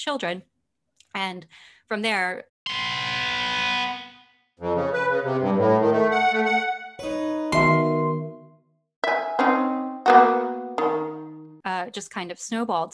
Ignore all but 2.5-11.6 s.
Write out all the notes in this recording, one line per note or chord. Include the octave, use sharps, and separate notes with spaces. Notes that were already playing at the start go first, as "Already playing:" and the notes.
B3 C6
F2
C#3
B4
C#3
C3
G2
A2
D#3
A3
F#5
A3
F#5
D#4 B4 C#5
D#3 B3 F#4 A#4 E5 C6
E5 G#5
C4 C#4 D#4
A#3 B3 F#4
D#3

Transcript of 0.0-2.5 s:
children. And from there,